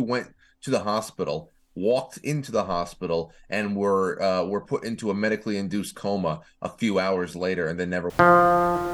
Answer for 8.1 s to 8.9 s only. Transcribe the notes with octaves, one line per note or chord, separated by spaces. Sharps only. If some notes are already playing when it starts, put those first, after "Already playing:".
F3